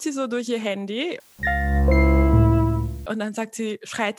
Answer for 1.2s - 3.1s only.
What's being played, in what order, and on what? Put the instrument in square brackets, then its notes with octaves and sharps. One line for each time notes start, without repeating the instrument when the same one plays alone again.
[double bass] C#2 [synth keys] F5 A6 A#6
[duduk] E4 [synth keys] C5 C7
[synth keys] A2